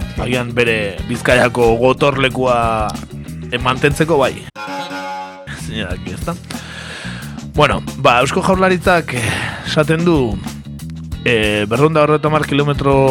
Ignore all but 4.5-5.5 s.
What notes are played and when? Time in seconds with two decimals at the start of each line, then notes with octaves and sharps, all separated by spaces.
4.56 G#2
4.67 F#2
4.79 F3
4.90 F#2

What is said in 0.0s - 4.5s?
agian bere bizkaiako gotorlekua eh, mantentzeko bai,